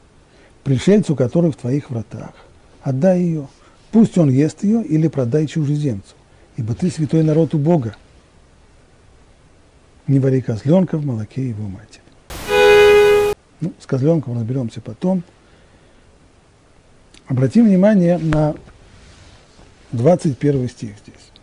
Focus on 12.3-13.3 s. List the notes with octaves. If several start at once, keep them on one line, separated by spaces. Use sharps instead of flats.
G#4 B4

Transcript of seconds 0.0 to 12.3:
Пришельцу, который в твоих вратах, отдай ее. Пусть он ест ее или продай чужеземцу, ибо ты святой народ у Бога. Не вари козленка в молоке его матери.